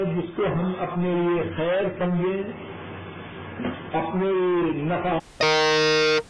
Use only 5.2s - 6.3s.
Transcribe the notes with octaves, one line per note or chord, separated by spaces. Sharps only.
A#4 D#5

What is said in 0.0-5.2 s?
جس کو ہم اپنے لیے خیر سمجھیں، اپنے لیے نفع